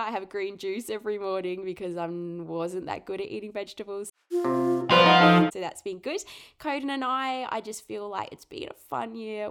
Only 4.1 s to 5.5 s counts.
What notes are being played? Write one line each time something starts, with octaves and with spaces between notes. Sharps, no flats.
F4
C3
F3 G3 B3 B4 C5
D#4 F#5
D#4 A4 D#5